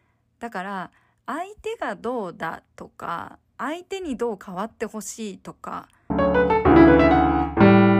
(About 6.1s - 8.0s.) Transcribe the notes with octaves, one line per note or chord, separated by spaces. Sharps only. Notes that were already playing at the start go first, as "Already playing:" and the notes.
Already playing: D2 C#3 F#3 A3
C#5
B4
A4
D2 C#3 E3 F#4
E4
B4
E5
F#5
A2 G3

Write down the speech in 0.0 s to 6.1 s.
だから、相手がどうだとか、相手にどう変わってほしいとか、